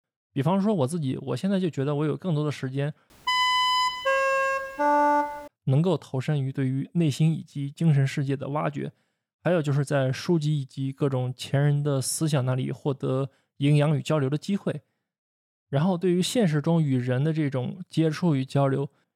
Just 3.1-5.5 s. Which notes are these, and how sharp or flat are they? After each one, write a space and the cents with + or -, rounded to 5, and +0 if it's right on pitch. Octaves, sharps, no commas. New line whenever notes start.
B5 +30
C#5 -45
D4 -5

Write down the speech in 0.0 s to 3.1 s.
比方说我自己，我现在就觉得我有更多的时间